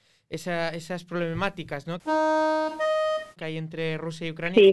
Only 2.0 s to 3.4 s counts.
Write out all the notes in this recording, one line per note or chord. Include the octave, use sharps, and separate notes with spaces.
D#4
D#5